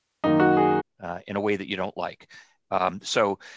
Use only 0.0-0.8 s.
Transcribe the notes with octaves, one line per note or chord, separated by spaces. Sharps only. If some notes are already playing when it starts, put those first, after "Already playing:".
F#2 D#3 A#3 D#4
F#4
G#4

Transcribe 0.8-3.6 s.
uh, in a way that you don't like. Um, so